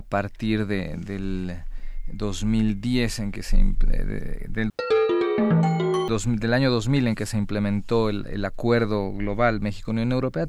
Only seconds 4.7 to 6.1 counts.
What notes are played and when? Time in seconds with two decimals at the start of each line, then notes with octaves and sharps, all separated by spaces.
4.79 B4
4.90 A4
5.09 F4
5.21 G#4
5.38 A3
5.51 E3
5.63 G5
5.80 F#4
5.94 C#6